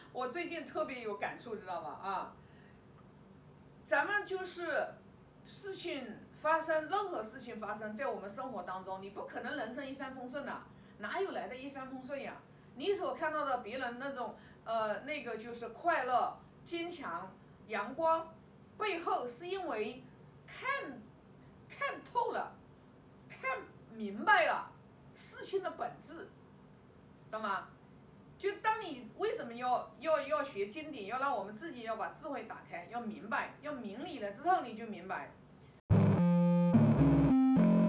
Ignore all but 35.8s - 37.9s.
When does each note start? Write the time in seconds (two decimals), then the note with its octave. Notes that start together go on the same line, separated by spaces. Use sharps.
35.91 G#2 D3 E3 G3
36.18 F3
36.74 A2 D3 A3 A#3
36.97 C2 D3 E3 C#4
37.30 C4
37.56 F3 A3